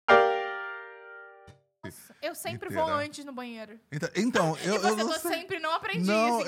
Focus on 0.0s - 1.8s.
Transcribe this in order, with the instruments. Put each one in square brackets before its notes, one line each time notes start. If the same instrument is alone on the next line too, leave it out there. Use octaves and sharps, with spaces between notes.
[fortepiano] G4 A#4 D5 F5 G5 F6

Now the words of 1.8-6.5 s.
Nossa, eu sempre Inteira. vou antes no banheiro. Então, então eu, e eu você não tô sei. sempre não aprendi Não, isso.